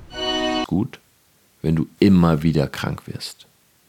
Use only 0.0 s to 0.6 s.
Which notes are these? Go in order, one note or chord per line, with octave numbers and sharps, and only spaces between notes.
B3 D#4 F#4 F#6